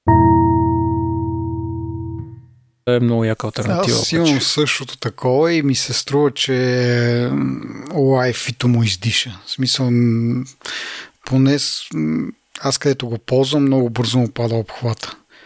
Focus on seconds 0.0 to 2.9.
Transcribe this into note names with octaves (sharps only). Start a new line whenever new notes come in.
F2 G#2 B2 E4 A#5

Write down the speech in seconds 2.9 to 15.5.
е много яка альтернатива. Аз имам същото такова и ми се струва, че лайфито му издиша. В смисъл, поне аз където го ползвам, много бързо му пада обхвата.